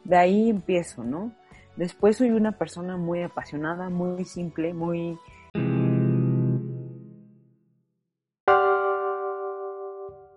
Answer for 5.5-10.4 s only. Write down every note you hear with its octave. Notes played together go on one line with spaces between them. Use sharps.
C3 E3 F3 G#3
G4 D5 F#5 C6 D6 F6